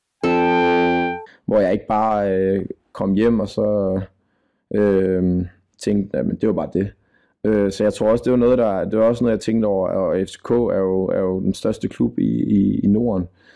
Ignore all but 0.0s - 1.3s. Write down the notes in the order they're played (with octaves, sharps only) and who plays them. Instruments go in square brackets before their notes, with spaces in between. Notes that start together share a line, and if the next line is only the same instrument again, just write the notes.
[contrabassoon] F2 [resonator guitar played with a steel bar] A4 [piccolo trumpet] G5